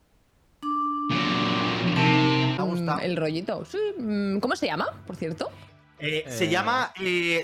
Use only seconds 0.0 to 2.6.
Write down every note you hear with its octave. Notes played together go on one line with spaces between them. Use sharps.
D4 D6
A#2 F#3
C3 D#4 A#4 A5